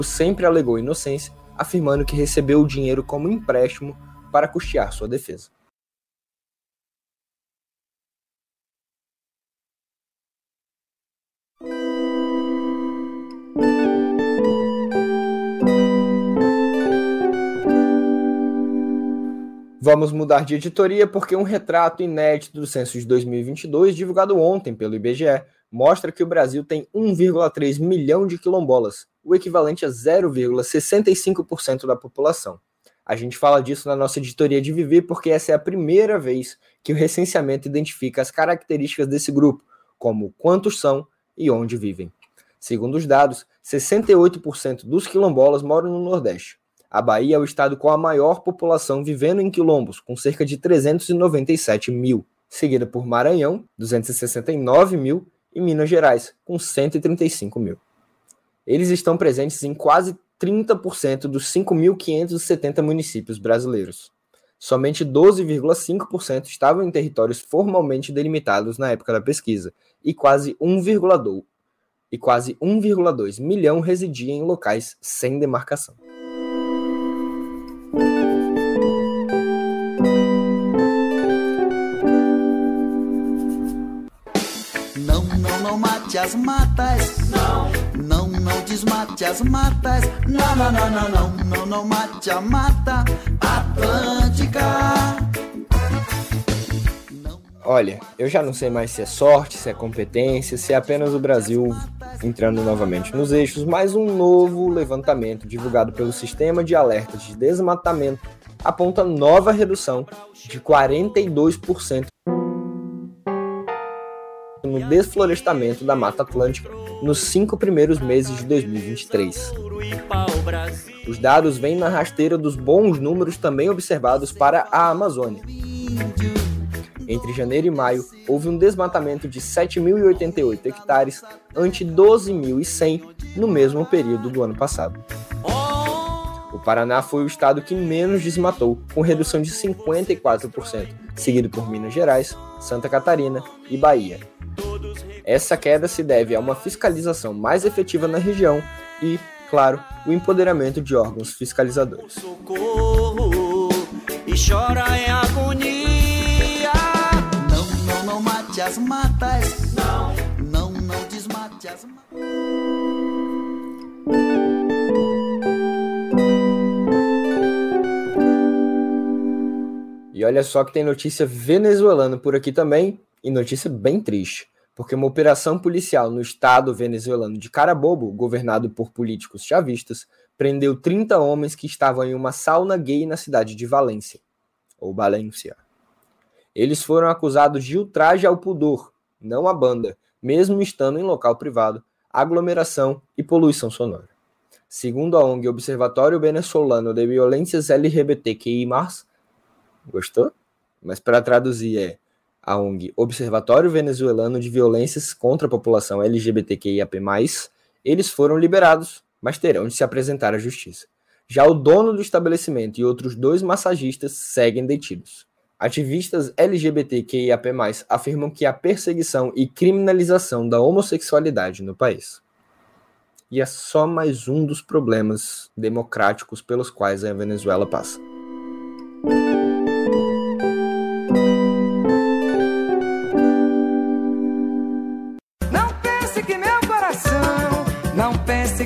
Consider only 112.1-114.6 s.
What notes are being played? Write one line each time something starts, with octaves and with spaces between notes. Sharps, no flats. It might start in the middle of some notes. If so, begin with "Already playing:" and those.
F3 F#3 B3
G3 G4 G#4 C#5 G#5 C#6
A#4 F5 F#5 A5 D#6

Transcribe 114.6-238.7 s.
no desflorestamento da Mata Atlântica nos cinco primeiros meses de 2023. Os dados vêm na rasteira dos bons números também observados para a Amazônia. Entre janeiro e maio, houve um desmatamento de 7.088 hectares ante 12.100 no mesmo período do ano passado. O Paraná foi o estado que menos desmatou, com redução de 54%, seguido por Minas Gerais, Santa Catarina e Bahia. Essa queda se deve a uma fiscalização mais efetiva na região e, claro, o empoderamento de órgãos fiscalizadores. Não, não, não mate as matas. Não, não, não desmate as matas. E olha só que tem notícia venezuelana por aqui também, e notícia bem triste, porque uma operação policial no estado venezuelano de Carabobo, governado por políticos chavistas, prendeu 30 homens que estavam em uma sauna gay na cidade de Valência, ou Valência. Eles foram acusados de ultraje ao pudor, não à banda, mesmo estando em local privado, aglomeração e poluição sonora. Segundo a ONG Observatório Venezolano de Violências LGBTQI+, Gostou? Mas para traduzir é a ONG Observatório Venezuelano de Violências contra a População LGBTQIAP+, eles foram liberados, mas terão de se apresentar à justiça. Já o dono do estabelecimento e outros dois massagistas seguem detidos. Ativistas LGBTQIAP+, afirmam que há perseguição e criminalização da homossexualidade no país. E é só mais um dos problemas democráticos pelos quais a Venezuela passa. Pense